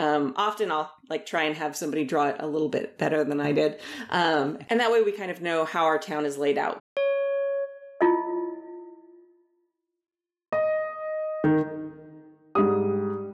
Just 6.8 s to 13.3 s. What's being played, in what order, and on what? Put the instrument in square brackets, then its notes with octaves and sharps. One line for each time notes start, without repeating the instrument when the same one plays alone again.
[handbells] C#5
[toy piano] E4 F4 D#5
[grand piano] D#5
D#3
[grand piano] G#2 D#6 [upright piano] G3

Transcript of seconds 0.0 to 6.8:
Um, often I'll like try and have somebody draw it a little bit better than I did. Um, and that way we kind of know how our town is laid out.